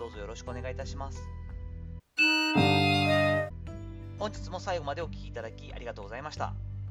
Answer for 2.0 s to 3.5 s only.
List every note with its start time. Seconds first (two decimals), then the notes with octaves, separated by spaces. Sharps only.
2.19 D#4 F#6 E7
2.55 G2 D3 F5 D#6
3.06 D#5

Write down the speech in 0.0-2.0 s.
どうぞよろしくお願いいたします。